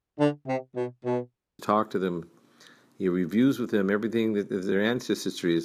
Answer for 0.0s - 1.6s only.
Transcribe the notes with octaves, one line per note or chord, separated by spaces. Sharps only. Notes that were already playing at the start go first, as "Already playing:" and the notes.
D3
C3
B2
B2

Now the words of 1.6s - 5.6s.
talk to them he reviews with them everything that their ancestry is